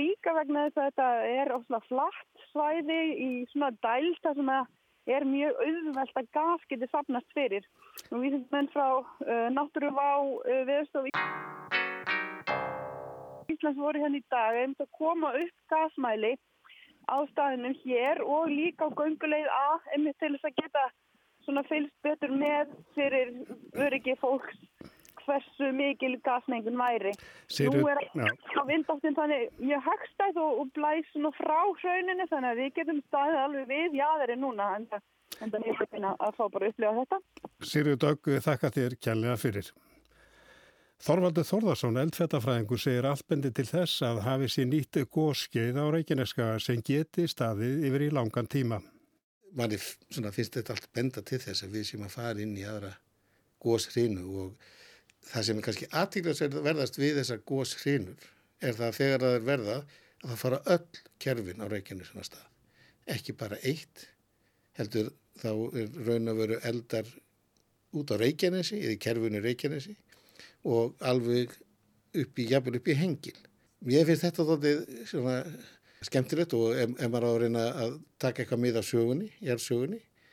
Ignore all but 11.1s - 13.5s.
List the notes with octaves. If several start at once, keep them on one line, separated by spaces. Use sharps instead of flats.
D3 D#3 F#3 A#3 D#4 G#4
F#3 A#3 C#4 F#4 A4 B4
F#3 G3 D#4 G4 A#4
C2 G2 C#3 E3 C5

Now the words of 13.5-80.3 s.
Íslands voru hérna í dag um að koma upp gasmæli á staðinum hér og líka á gönguleið A einmitt til þess að geta svona fylgst betur með fyrir öryggi fólks hversu mikil gasmengun væri. Siru, Nú er á vindáttin þannig mjög högstæð og, og blæs svona frá hrauninu þannig að við getum staðið alveg við jáðari núna en það er ekki að fá bara upplifa þetta. Sirju Dögg, þakka þér kjærlega fyrir. Þorvaldur Þorðarsson, eldfættafræðingur, segir allbendi til þess að hafi sér nýtt góðskeið á Reykjaneska sem geti staðið yfir í langan tíma. Manni finnst þetta allt benda til þess að við séum að fara inn í aðra góðshrinu og það sem er kannski aðtíklas verðast við þessar góðshrinur er það að þegar það er verða að það fara öll kerfin á Reykjanesuna stað. Ekki bara eitt, heldur þá er raun að veru eldar út á Reykjanesi eða kerfinu Reykjanesi og alveg upp í, jafnvel upp í hengil. Mér finnst þetta þóttið svona skemmtilegt og ef, maður á að reyna að taka eitthvað með á sögunni, jærsögunni,